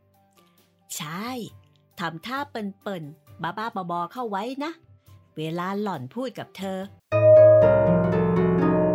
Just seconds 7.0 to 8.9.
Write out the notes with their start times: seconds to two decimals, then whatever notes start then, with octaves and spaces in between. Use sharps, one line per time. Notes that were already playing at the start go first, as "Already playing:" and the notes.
7.12 A2 D#5
7.36 A2 C#5
7.62 C2 A#4
7.86 F3
8.04 F#4
8.12 C2 A4
8.36 C2 F#4
8.58 C2 C#4 D#4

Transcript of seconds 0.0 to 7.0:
ใช่ทำท่าเปิ่นๆบ้าๆบอๆเข้าไว้นะเวลาหล่อนพูดกับเธอ